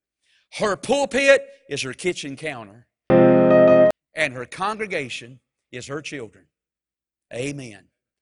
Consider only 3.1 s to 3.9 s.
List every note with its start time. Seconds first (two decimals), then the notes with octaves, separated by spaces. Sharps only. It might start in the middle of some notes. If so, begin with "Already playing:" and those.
Already playing: C3 F3 G#3 C4 D#5
3.50 D#5
3.68 D#5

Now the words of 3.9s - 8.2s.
And her congregation is her children. Amen.